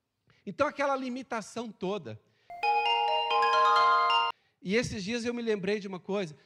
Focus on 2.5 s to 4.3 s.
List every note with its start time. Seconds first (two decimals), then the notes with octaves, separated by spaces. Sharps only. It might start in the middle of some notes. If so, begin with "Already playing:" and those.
Already playing: F5
2.63 A#4 G#5
2.85 F5 A#5
3.08 D#5 A#5
3.30 A#4 G#5 C6
3.42 G#6
3.53 D#5 C6 F6
3.65 D#6
3.76 F5 C6 F6
3.98 F5
4.10 A#5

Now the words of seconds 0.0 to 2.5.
Então, aquela limitação toda.